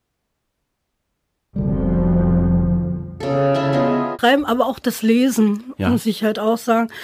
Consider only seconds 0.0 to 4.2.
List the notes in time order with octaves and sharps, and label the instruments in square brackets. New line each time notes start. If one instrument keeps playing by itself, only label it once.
[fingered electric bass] F1 D3 G3 [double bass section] B1 F2 F3
[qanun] C#3 A4
C#3 E4 E5 A5
B3 F4 G#4 D#5